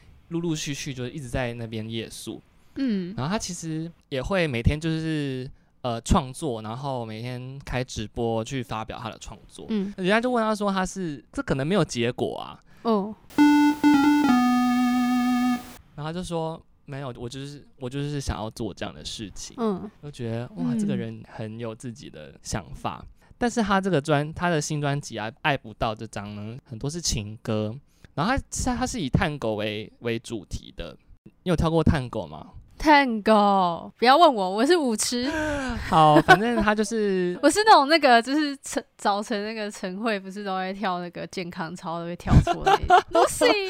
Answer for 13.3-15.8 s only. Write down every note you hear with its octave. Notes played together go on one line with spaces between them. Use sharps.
D4
D4
C#4
D4
C#4
B3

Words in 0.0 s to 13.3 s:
陆陆续续就一直在那边夜宿，嗯。然后他其实也会每天就是呃创作，然后每天开直播去发表他的创作。嗯。人家就问他说他是这可能没有结果啊，哦。